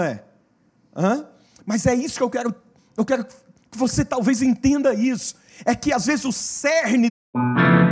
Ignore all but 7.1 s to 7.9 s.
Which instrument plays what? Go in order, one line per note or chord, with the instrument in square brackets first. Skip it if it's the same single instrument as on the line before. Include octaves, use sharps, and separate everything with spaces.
[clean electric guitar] B2
F2 C#3 E3 F3 A3 B3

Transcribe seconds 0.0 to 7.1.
é? Hã? Mas é isso que eu quero, eu quero que você talvez entenda isso é que às vezes o cerne